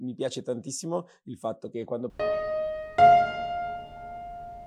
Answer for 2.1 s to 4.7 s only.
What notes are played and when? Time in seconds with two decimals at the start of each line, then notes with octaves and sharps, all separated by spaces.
2.19 D#5
2.98 F5